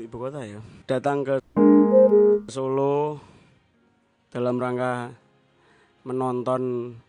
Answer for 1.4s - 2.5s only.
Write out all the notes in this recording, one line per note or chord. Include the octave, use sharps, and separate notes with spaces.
G#3 A#3 D4
C5
G#4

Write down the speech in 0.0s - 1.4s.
ibu kota ya. Datang ke